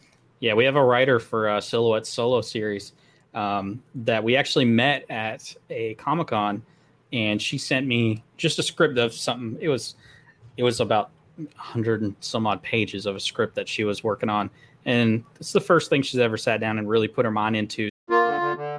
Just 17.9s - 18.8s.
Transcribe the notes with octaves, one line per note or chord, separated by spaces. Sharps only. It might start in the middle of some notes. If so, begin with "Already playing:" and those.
A#3 F4
D3
D3
D3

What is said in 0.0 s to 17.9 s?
Yeah, we have a writer for uh, Silhouette Solo series um, that we actually met at a Comic Con, and she sent me just a script of something. It was it was about hundred and some odd pages of a script that she was working on, and it's the first thing she's ever sat down and really put her mind into